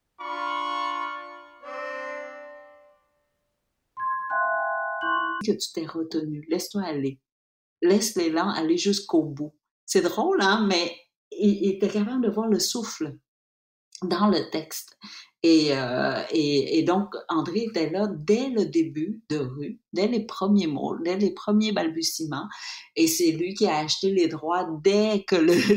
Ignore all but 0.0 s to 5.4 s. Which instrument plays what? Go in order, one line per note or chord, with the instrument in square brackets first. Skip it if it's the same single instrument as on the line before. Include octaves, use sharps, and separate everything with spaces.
[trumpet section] D4 F4 B5 C#6
[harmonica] C4 D4 D5
[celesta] C6 G#6
E5 F5 G5 G#5 C6 F#6
E4 C6 C#6 F#6 G6 F#7